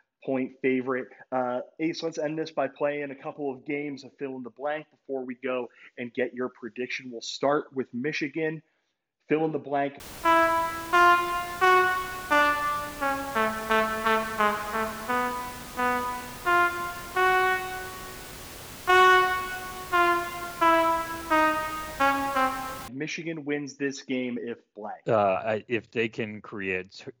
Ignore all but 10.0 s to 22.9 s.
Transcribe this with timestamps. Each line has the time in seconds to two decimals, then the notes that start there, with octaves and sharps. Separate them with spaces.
10.24 E4
10.93 F4
11.62 F#4
12.31 D4
13.01 C#4
13.36 A3
13.70 A3
14.05 A3
14.39 G#3
14.73 A3
15.08 B3
15.78 B3
16.46 F4
17.16 F#4
18.88 F#4
19.93 F4
20.61 E4
21.31 D#4
22.00 C#4
22.35 C4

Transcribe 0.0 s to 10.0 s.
point favorite. Uh, Ace, let's end this by playing a couple of games of fill in the blank before we go and get your prediction. We'll start with Michigan. Fill in the blank.